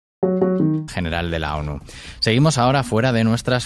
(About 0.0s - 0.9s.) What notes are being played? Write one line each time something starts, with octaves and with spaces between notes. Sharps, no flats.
F#3
F#3
D#3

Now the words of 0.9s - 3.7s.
General de la ONU. Seguimos ahora fuera de nuestras